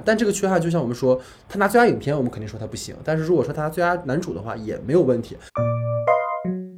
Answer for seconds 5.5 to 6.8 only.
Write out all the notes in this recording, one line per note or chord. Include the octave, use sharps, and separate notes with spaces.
A#2 D5 D6
B4 D#5 F5 C6
F#3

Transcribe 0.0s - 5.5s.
但这个缺憾就像。我们说，他拿最佳影片，我们肯定说他不行。但是如果说他最佳男主的话，也没有问题。